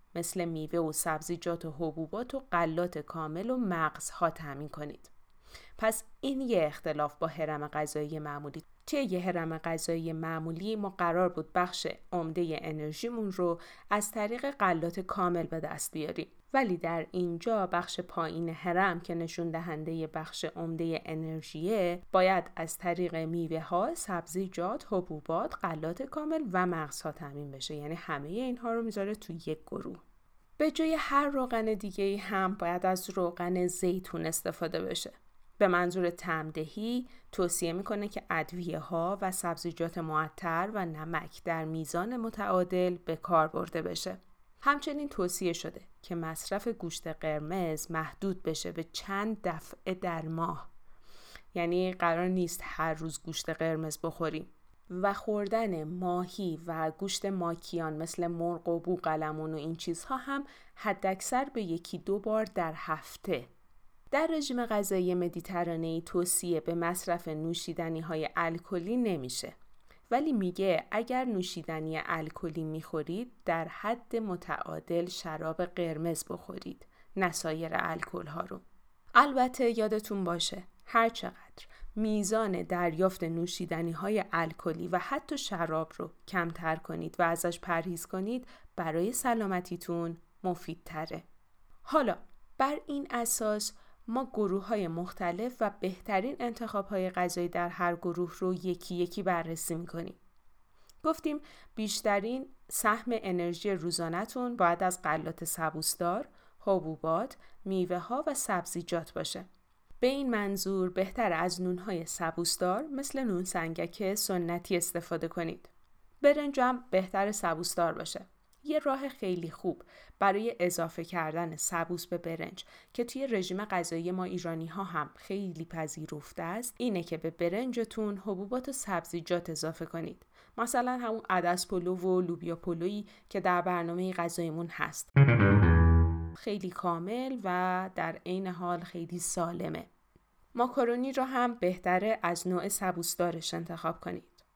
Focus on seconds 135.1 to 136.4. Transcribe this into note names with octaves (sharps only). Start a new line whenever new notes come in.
C#3
A#2
G2
G#2
E2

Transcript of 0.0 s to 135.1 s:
مثل میوه و سبزیجات و حبوبات و غلات کامل و مغزها تامین کنید. پس این یه اختلاف با حرم غذایی معمولی. توی یه حرم غذایی معمولی؟ ما قرار بود بخش عمده انرژیمون رو از طریق غلات کامل به دست بیاریم. ولی در اینجا بخش پایین حرم که نشون دهنده بخش عمده انرژیه باید از طریق میوه ها، سبزیجات، حبوبات، غلات کامل و مغزها تامین بشه. یعنی همه اینها رو می‌ذاره تو یک گروه. به جای هر روغن دیگه هم باید از روغن زیتون استفاده بشه. به منظور تمدهی توصیه می‌کنه که ادویه ها و سبزیجات معطر و نمک در میزان متعادل به کار برده بشه. همچنین توصیه شده که مصرف گوشت قرمز محدود بشه به چند دفعه در ماه. یعنی قرار نیست هر روز گوشت قرمز بخوریم. و خوردن ماهی و گوشت ماکیان مثل مرغ و بوقلمون و این چیزها هم حداکثر به یکی دو بار در هفته در رژیم غذایی مدیترانه‌ای توصیه به مصرف نوشیدنی های الکلی نمیشه ولی میگه اگر نوشیدنی الکلی می‌خورید در حد متعادل شراب قرمز بخورید نه سایر الکل ها رو البته یادتون باشه هر چقدر میزان دریافت نوشیدنی های الکلی و حتی شراب رو کمتر کنید و ازش پرهیز کنید برای سلامتیتون مفیدتره. حالا بر این اساس ما گروه های مختلف و بهترین انتخاب های غذایی در هر گروه رو یکی یکی بررسی می‌کنیم. گفتیم بیشترین سهم انرژی روزانهتون باید از غلات سبوسدار، حبوبات، میوه ها و سبزیجات باشه. به این منظور بهتر از نونهای سبوسدار مثل نون سنگک سنتی استفاده کنید. برنج هم بهتر سبوسدار باشه. یه راه خیلی خوب برای اضافه کردن سبوس به برنج که توی رژیم غذایی ما ایرانی ها هم خیلی پذیرفته است اینه که به برنجتون حبوبات و سبزیجات اضافه کنید. مثلا همون عدس پلو و لوبیا پلویی که در برنامه غذایمون هست.